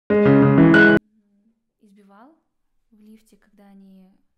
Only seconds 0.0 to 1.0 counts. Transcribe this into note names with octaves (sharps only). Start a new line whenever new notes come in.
G#3
C#3
C#3
E3
G#3 F#6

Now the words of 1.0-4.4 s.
избивал в лифте, когда они